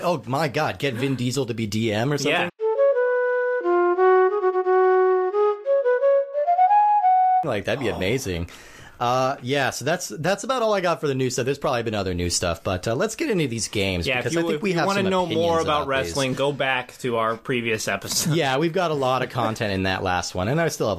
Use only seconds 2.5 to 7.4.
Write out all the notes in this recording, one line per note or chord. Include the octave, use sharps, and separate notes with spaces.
A4
C#5
B4
F4
F#4
G#4
F#4
F#4
F#4
G#4
C#5
B4
C#5
D5
F5
F#5
G#5
F#5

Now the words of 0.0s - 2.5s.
Oh my god, get Vin Diesel to be DM or something Yeah.